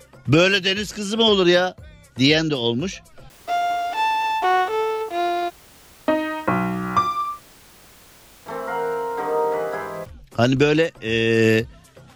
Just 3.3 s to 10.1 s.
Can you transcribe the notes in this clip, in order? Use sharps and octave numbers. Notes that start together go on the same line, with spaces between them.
F5
A5
F#4
A4
F4
D#4
B1
D6
E3 A3 C4
A#4 F5 F#5
D3 D#3 G3 D#4
E3 B4
G#2 E3 E4 C5